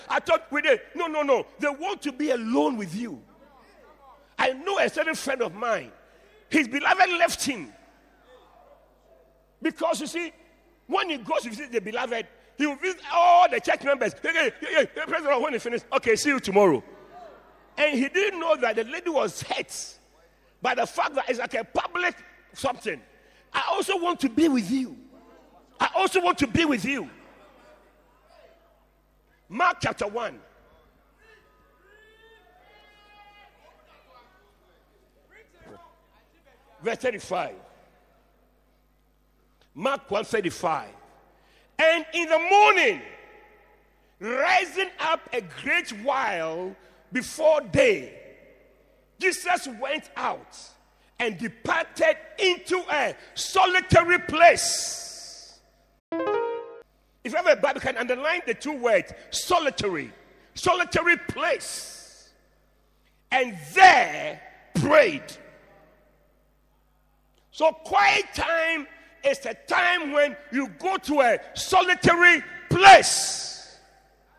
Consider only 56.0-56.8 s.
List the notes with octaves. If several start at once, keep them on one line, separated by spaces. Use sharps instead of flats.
E4
C5
G#4
A#4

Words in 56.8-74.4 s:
If have a Bible, can underline the two words solitary, solitary place. And there prayed. So, quiet time is a time when you go to a solitary place.